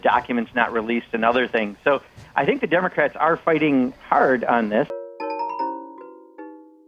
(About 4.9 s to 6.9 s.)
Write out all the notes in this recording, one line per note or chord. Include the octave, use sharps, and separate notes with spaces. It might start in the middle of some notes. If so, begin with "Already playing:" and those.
Already playing: F4 A#4 C#5
D#4 F#4 A#4 C#5 A5
A5
A#5
B5
C#4 E4 G4 C5 A#5
F#4 B4
D#4 G4 B4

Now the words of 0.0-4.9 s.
documents not released and other things. So I think the Democrats are fighting hard on this.